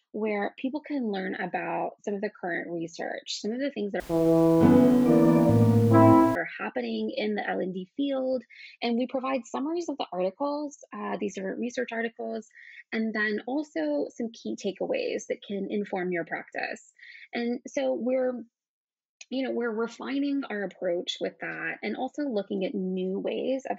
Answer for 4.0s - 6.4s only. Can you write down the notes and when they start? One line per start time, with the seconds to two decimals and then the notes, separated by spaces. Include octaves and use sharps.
4.10 E3
4.60 D3 B3 C#4
5.05 E3 A#3 D5
5.49 A2
5.90 C4 E4